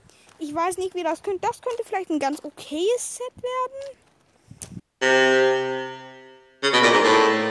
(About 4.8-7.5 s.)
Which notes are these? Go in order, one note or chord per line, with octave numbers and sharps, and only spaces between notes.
C3
C#3
B2
A#2
G#2
A2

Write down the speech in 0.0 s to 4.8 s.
Ich weiß nicht, wie das könnte. Das könnte vielleicht ein ganz okayes Set werden.